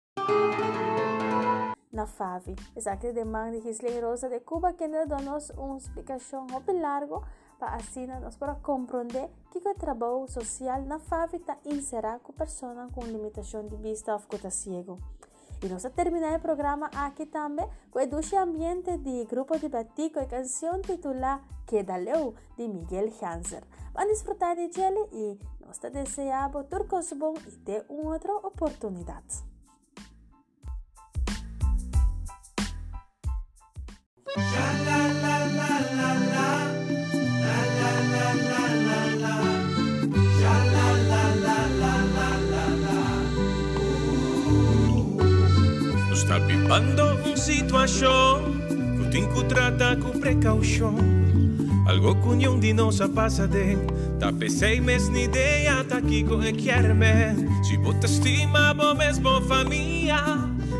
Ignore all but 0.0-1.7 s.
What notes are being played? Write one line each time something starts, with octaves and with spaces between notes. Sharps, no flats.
G4
A2 G#4
A2
G#4
A4
F#3
A3 C5
A2
B4
A2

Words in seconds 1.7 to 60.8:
na FAVI. Exato de mãe de Gisle Rosa de Cuba que nos dá uma explicação muito larga para assim nós para compreender que o trabalho social na FAVI está inserido com pessoas com limitação de vista ou que cego. Y nos termina el programa aquí también con el ambiente del grupo de Batico y canción titulada Queda Leu de Miguel Hanser. Van a disfrutar de Jelly y nos deseamos turcos bon y de una otra oportunidad. Está pipando um un situación Cutincu trata com precaução. Algo cuñón de nosa pasa de Da pensei mes ni ideia tá aqui com requerme Se botas estima, bo mesmo família